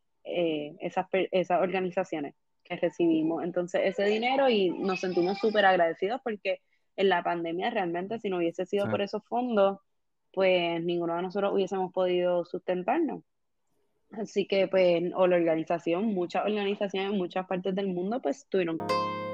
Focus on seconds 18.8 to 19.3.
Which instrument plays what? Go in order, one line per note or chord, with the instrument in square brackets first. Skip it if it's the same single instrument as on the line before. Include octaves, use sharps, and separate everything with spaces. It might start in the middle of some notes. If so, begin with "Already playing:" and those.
Already playing: [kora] G#2 F3 A#3 D#4
[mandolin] C5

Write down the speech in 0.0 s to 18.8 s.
eh, esas, esas organizaciones que recibimos. Entonces, ese dinero y nos sentimos súper agradecidos porque en la pandemia realmente si no hubiese sido por esos fondos, pues ninguno de nosotros hubiésemos podido sustentarnos. Así que, pues, o la organización, muchas organizaciones en muchas partes del mundo, pues, tuvieron